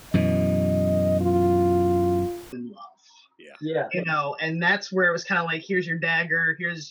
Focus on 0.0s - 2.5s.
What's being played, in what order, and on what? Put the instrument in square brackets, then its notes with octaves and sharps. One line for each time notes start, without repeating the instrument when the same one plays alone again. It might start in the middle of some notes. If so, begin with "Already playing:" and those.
[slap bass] F#2 B2 E3 [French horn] D#5
[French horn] F4